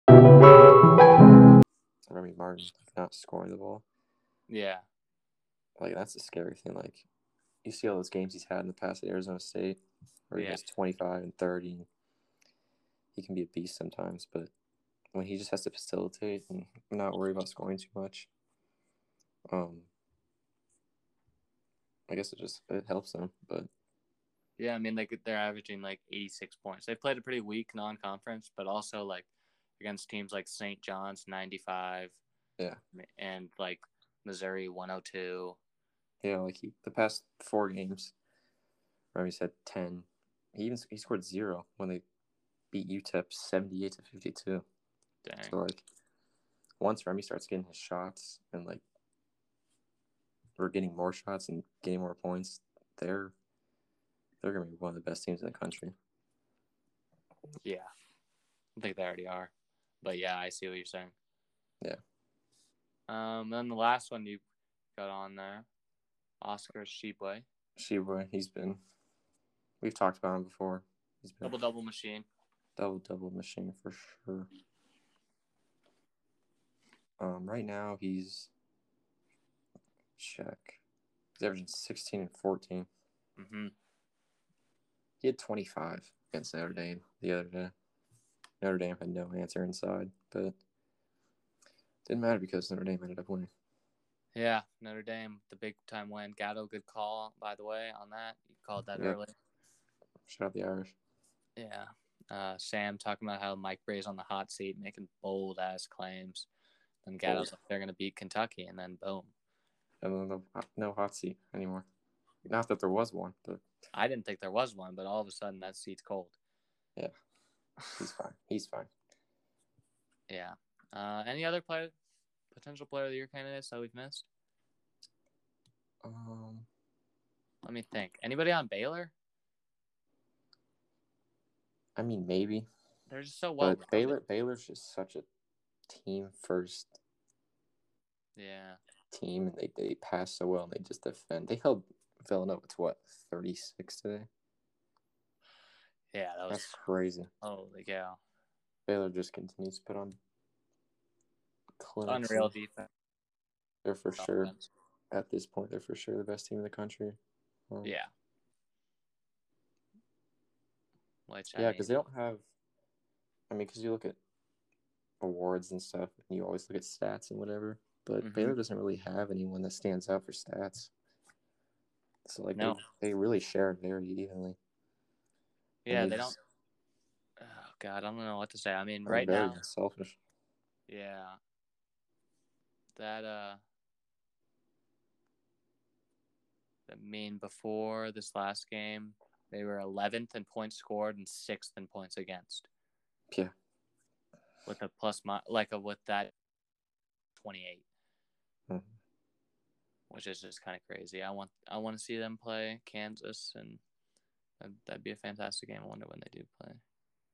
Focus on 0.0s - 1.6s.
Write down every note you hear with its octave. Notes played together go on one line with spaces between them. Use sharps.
B2 D3 E4 G4 E5
C#3 B4
G4 G#4 C#5 B5 C#6 E6
E3
B4 G5 G#5
C3 E3 G#3 C4